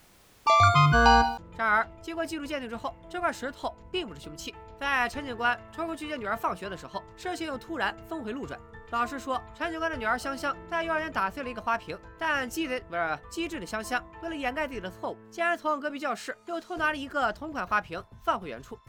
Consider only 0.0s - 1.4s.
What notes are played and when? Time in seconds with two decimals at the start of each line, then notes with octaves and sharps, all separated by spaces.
0.47 E5 A5 D6
0.60 G2 F5 F6
0.75 D3 C6 D#6
0.92 A#1 A#3 F#6
1.06 G5 A#5